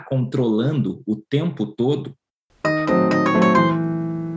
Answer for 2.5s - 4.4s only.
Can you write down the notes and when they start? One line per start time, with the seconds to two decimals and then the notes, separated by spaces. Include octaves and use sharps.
2.64 D#3 D#5
2.87 F#3 A3 C4 D#5
3.10 D#3 D#5
3.26 C#5
3.34 F#3 A3 C4
3.42 C#5
3.55 E3 C5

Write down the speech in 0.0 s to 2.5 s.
controlando o tempo todo